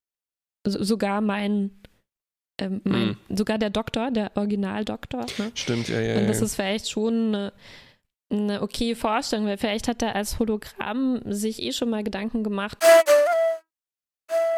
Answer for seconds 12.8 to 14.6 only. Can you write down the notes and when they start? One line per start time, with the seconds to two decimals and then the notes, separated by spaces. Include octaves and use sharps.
12.83 E5
13.07 D5
13.27 F5
13.33 E5
14.31 E5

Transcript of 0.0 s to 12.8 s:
so, sogar mein ähm, mein, mm. sogar der Doktor, der Originaldoktor. Ne? Stimmt, ja, ja. Und das ja. ist vielleicht schon eine, eine okay Vorstellung, weil vielleicht hat er als Hologramm sich eh schon mal Gedanken gemacht,